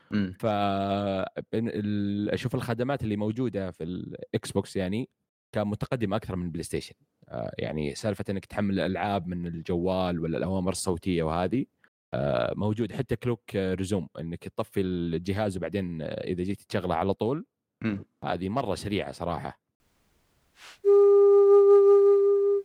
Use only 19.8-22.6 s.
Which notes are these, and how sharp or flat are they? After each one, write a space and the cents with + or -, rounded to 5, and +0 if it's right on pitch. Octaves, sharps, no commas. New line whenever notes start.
G4 +40